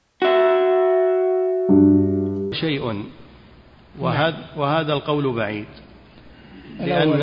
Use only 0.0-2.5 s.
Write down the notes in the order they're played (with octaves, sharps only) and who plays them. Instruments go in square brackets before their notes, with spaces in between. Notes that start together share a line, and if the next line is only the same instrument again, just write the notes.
[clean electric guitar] F#4 E5
[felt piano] G2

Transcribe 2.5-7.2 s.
شيء وهذا, نعم. وهذا القول بعيد. الأول